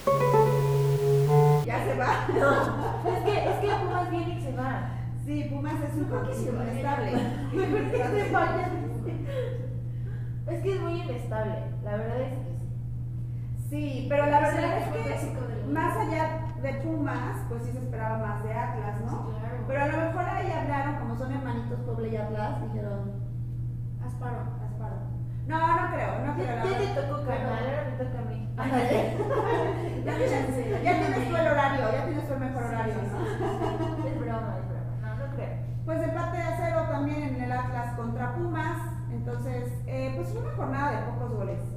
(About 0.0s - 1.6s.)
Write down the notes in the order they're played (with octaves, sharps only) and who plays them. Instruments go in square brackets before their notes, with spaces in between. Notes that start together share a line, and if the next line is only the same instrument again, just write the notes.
[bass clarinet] C#3 [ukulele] C#5
[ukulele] B4
A4
B4
[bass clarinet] C#3
D3